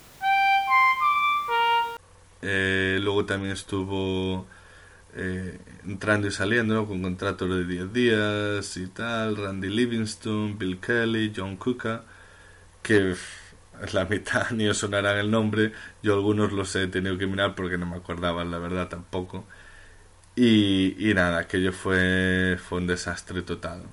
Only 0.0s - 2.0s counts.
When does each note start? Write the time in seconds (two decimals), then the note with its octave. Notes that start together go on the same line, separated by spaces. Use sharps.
0.23 G5
0.69 C6
1.01 D6
1.50 A#4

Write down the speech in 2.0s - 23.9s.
Eh, luego también estuvo eh, entrando y saliendo con contratos de 10 días y tal. Randy Livingston, Bill Kelly, John Cooker, que la mitad ni os sonarán el nombre. Yo algunos los he tenido que mirar porque no me acordaba, la verdad, tampoco. Y, y, nada, aquello fue, fue un desastre total.